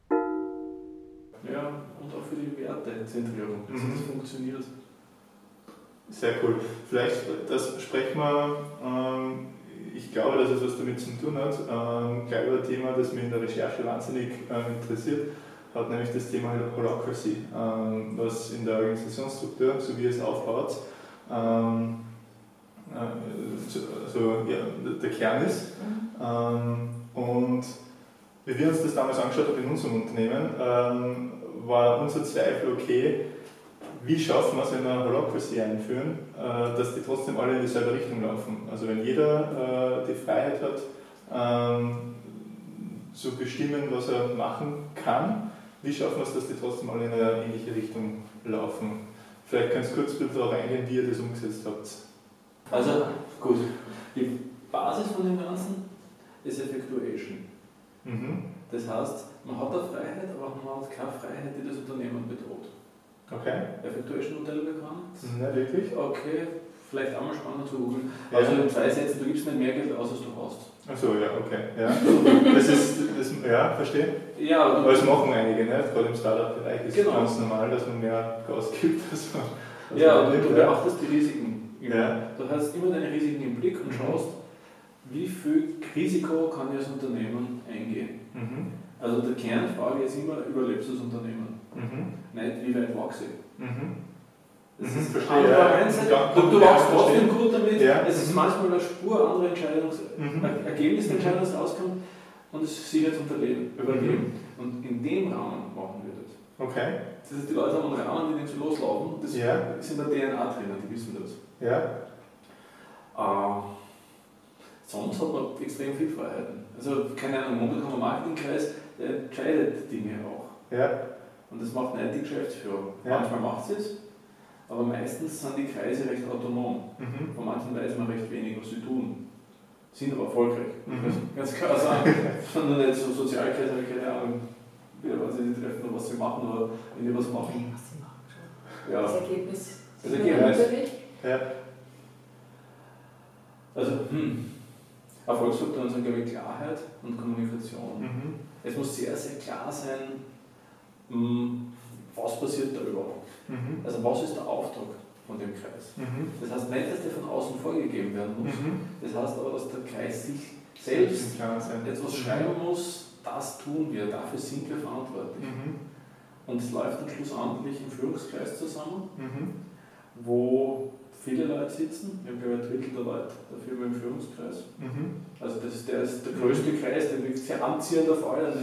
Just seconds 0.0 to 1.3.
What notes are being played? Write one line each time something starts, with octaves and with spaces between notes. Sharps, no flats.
D#4 F#4 A#4 B4 F5